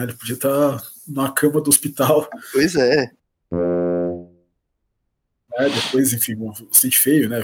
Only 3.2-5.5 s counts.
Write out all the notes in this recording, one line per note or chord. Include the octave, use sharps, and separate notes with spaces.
F2